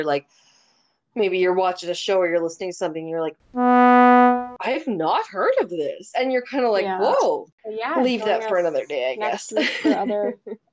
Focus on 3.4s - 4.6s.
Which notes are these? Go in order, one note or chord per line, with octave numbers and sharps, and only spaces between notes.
B3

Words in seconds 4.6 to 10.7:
I've not heard of this, and you're kind of like, Yeah. whoa, yeah, leave that for another day, I guess. for other